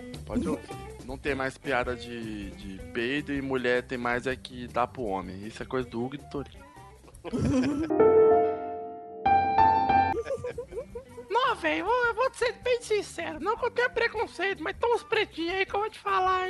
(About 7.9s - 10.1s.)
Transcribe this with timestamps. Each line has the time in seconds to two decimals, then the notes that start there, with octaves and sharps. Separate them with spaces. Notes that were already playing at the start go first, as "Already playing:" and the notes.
Already playing: D#4 F4 G4
8.00 A4
8.31 F5
9.26 G5
9.58 A5
9.89 G5